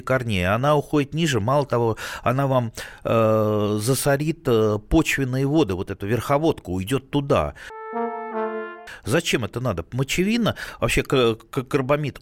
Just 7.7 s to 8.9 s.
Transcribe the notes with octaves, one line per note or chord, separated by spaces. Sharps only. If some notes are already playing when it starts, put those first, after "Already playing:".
Already playing: A4
A#3
A3 F4